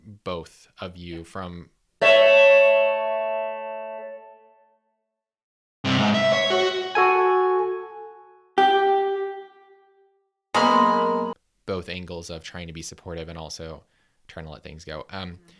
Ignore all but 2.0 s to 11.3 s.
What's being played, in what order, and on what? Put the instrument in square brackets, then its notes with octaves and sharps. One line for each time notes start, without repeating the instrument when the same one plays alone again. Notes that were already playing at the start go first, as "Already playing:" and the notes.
[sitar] A3 C#5 E5
[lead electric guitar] G2 C3
G#2
E5
C#5
F#4
[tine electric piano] F#4 A4 G#5
[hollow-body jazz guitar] G4
[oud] F#2 A#3 B3 [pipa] G#3 [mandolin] A#5 B5 F6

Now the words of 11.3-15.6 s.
both angles of trying to be supportive and also trying to let things go. Um,